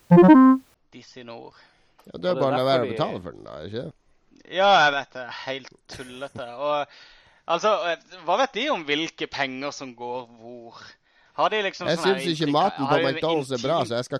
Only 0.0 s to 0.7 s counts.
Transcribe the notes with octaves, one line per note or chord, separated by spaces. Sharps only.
F3
F4
F#3
D#4
C4